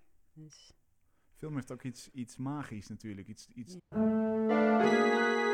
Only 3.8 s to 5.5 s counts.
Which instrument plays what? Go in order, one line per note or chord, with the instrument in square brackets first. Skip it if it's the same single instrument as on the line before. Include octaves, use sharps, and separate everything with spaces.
[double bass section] A3
[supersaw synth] D4 [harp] B4 F5
[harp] A#3 F#4 [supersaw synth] G#4 B6
[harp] A#5 F#6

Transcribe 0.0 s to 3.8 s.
dus Film heeft ook iets, iets magisch natuurlijk, iets, iets ja.